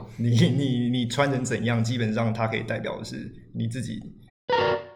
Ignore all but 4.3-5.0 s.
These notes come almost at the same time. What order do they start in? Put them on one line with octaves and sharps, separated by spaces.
B4 A#5 A#4 F#4 D5